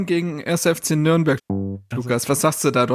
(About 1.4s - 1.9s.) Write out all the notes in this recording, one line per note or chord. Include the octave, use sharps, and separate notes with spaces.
G2